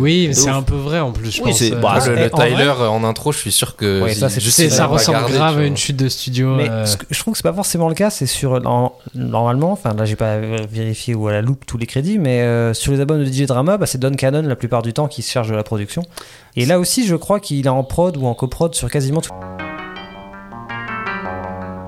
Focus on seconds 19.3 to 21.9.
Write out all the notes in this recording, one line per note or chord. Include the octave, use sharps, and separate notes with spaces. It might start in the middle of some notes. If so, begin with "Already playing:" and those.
Already playing: F#2
F#3
D#3 D#4 D#5
F#3 F#4 F#5
G2 G4 G5
G2
G3
A#2
A#2 A#3 A#4
G3 A3 A4
F#3 G3 G4
F#2
F#2
F#3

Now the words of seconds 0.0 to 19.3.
Oui, mais c'est ouf. un peu vrai en plus, je Oui, pense. c'est- euh, bah, le, le en vrai- Tyler en intro, je suis sûr que Ouais, ça, c'est- juste c'est- il ça l'a pas ressemble gardé, grave à une chute de studio. Mais euh, ce que- je trouve que c'est pas forcément le cas, c'est sur en- normalement, enfin là j'ai pas vérifié ou à la loupe tous les crédits, mais euh, sur les albums de DJ Drama, bah, c'est Don Cannon la plupart du temps qui se charge de la production. Et là aussi, je crois qu'il est en prod ou en coprod sur quasiment tous